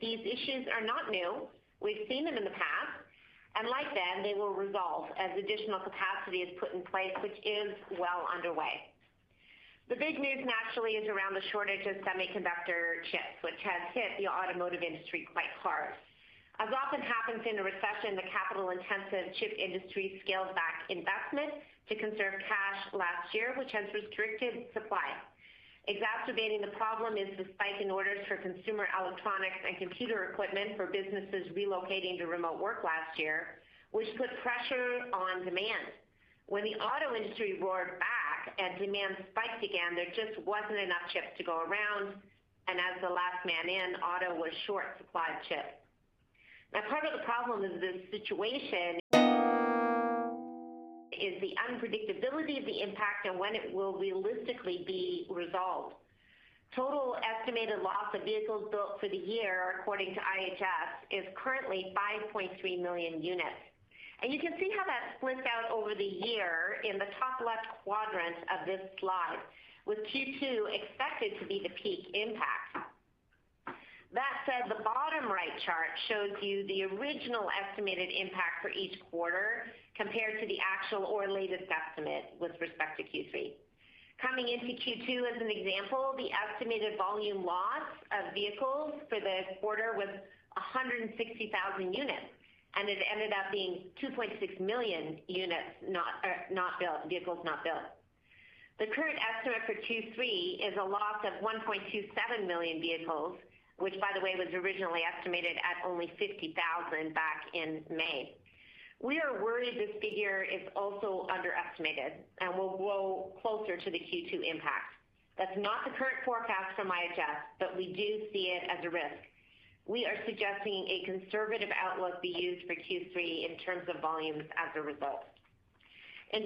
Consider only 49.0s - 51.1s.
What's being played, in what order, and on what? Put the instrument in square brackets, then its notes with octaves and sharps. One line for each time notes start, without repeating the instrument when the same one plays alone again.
[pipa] D3 D4 D#5 [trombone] A#3 [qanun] B3 [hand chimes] E4 F5 G5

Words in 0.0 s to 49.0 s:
these issues are not new. We've seen them in the past, and like them, they will resolve as additional capacity is put in place, which is well underway. The big news naturally is around the shortage of semiconductor chips, which has hit the automotive industry quite hard. As often happens in a recession, the capital-intensive chip industry scaled back investment to conserve cash last year, which has restricted supply. Exacerbating the problem is the spike in orders for consumer electronics and computer equipment for businesses relocating to remote work last year, which put pressure on demand. When the auto industry roared back and demand spiked again, there just wasn't enough chips to go around, and as the last man in, auto was short supply of chips. Now, part of the problem of this situation